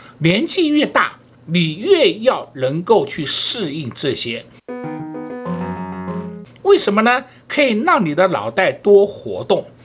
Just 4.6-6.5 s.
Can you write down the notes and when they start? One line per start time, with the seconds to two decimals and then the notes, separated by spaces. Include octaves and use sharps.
4.69 B3
4.84 D#3
4.99 D#3
5.14 B3
5.30 B3
5.45 F#2 F3
5.61 F#2
5.77 F#2
5.92 F#2
6.07 F3 G#3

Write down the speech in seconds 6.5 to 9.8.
为什么呢？可以让你的脑袋多活动，